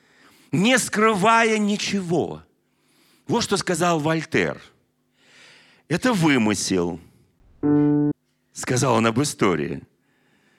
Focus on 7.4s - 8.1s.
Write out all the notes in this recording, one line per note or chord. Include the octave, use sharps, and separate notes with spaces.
D3